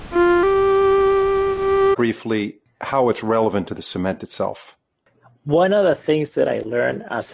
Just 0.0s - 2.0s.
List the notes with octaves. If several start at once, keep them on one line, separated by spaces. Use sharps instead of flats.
F4
G4
G4